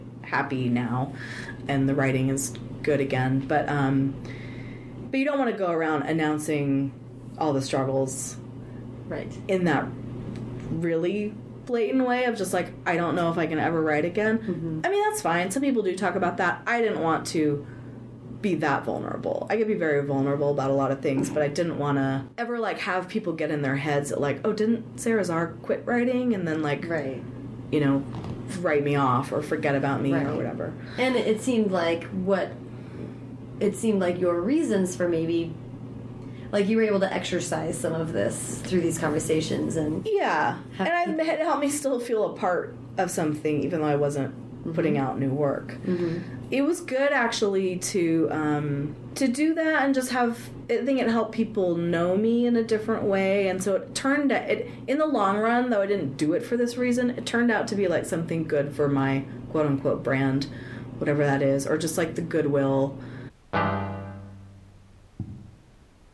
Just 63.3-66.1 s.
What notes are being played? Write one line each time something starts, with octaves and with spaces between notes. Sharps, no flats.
G2 E3 G#3 D4 G4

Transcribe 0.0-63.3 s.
i'm happy now and the writing is good again but um but you don't want to go around announcing all the struggles right in that really blatant way of just like I don't know if I can ever write again. I mean that's fine. Some people do talk about that. I didn't want to be that vulnerable. I could be very vulnerable about a lot of things, but I didn't want to ever like have people get in their heads that like, oh, didn't Sara Zarr quit writing and then like Right. you know write me off or forget about me or whatever. And it seemed like what it seemed like your reasons for maybe like you were able to exercise some of this through these conversations and Yeah, and it helped me still feel a part of something, even though I wasn't putting out new work. It was good actually to um, to do that and just have. I think it helped people know me in a different way, and so it turned out. It in the long run, though I didn't do it for this reason, it turned out to be like something good for my quote unquote brand, whatever that is, or just like the goodwill